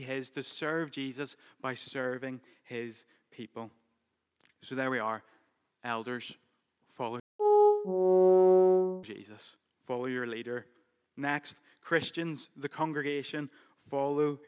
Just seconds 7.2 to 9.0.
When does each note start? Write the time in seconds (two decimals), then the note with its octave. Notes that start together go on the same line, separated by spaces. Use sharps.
7.40 G#4
7.87 F#3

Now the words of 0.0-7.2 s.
His, to serve Jesus by serving His people. So there we are. Elders, follow